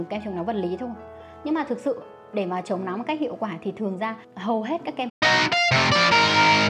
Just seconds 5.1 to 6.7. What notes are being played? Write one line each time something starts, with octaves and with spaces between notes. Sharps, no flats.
D#4 F#4
F5
C3 A3
F3 D5
G#2 A#4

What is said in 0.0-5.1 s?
kem chống nắng vật lý thôi. Nhưng mà thực sự để mà chống nắng một cách hiệu quả thì thường ra hầu hết các kem